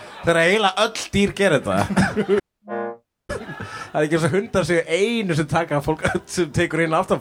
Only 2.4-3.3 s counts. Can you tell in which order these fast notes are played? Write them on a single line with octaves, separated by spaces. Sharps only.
G#3 F3 A#2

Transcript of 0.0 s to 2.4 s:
Þegar eiginlega öll dýr gerir þetta.